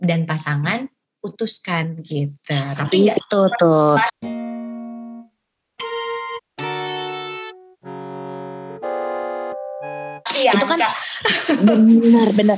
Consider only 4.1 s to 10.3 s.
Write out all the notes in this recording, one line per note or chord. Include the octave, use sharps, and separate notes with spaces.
A#3 F#4 D#5 F5
A#4 C6
D3 F#4 A4 A#4
C#3 F#3
A4
B3 F4 G#4 C5 D5 G5
D3 G#5